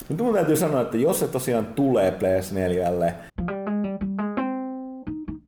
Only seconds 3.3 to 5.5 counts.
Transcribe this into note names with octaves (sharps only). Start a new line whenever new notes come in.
F3
G3
G#3
G3
G3
G#3
C4
D#4
D#4